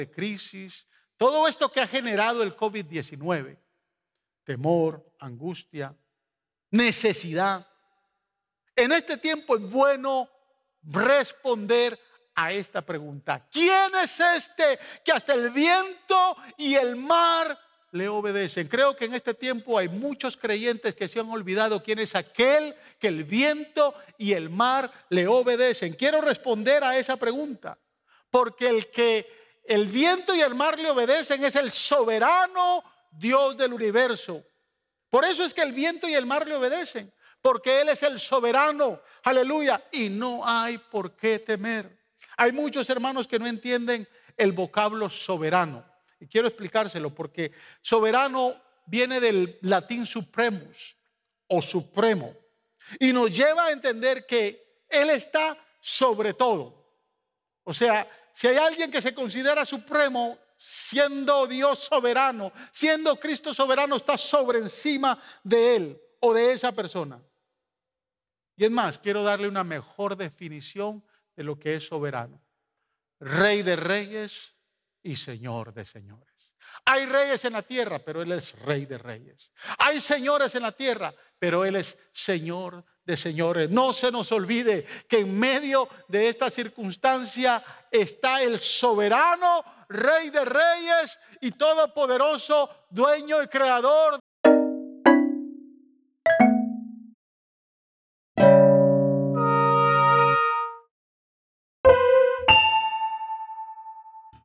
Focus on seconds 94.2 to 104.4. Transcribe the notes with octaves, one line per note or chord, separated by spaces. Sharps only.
C4 D#4 A#4 D5 D#5
C4 D4 E4 C#5 B6
E5 G#6
A3 B3 F#5
C#3 G3 E5
A#4 D#6
B4 C5
A5 E7 F7